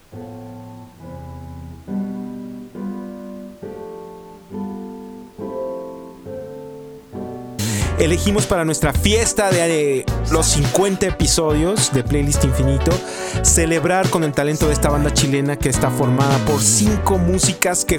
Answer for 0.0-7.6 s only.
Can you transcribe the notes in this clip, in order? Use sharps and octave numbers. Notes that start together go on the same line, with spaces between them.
A2 F3 B3 F4 A4
E2 C3 E3
B2 G3 B3 D4
G3 B3 F4 B4 D5
F3 A3 D4 G4 D5
G3 B3 F4 A4
F3 A3 C4 E4 G4
D3 A3 C4
B2 A3 E4 G4 D5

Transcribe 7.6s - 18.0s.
Elegimos para nuestra fiesta de eh, los 50 episodios de Playlist Infinito celebrar con el talento de esta banda chilena que está formada por cinco músicas que